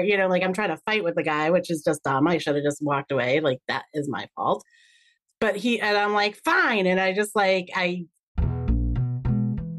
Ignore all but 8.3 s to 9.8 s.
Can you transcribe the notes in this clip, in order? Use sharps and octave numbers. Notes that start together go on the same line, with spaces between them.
E2 B2
A#1
B2
B2 G#3
E3